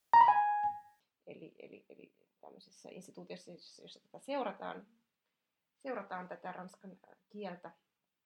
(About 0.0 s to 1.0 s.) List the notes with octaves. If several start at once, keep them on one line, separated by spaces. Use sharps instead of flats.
A#5
B5
G#5